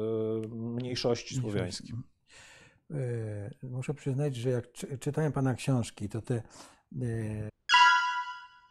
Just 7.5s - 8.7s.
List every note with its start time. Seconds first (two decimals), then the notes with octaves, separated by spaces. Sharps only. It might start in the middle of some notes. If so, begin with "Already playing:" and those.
7.69 B5 F6 F#6 G#6